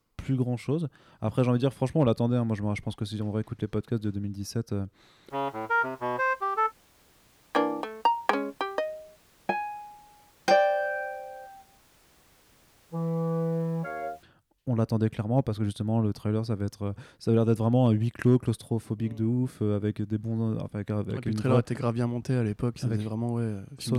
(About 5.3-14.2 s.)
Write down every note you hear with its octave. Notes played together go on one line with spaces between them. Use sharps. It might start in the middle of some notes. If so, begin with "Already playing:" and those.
C#3
A2
A#4
C3
B2
C5
G4
A4
E3 A#3 D4
A3
A#5
G#3 C#4
G4
D#5
G#5
C5 D5 G5
E3
D#2 C#5 F5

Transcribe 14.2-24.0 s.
on l'attendait clairement parce que justement, le trailer, ça va être, euh, ça a l'air d'être vraiment un huis clos, claustrophobique de ouf, euh, avec des bons, enfin, avec, Ouais, avec une le trailer était grave bien monté à l'époque, faisait vraiment, ouais, film Sauf-